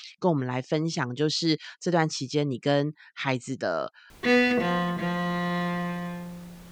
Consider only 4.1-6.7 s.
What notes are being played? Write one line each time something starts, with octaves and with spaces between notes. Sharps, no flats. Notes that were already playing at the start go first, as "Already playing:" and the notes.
B3
F3
F3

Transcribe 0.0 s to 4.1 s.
跟我们来分享，就是这段期间你跟孩子的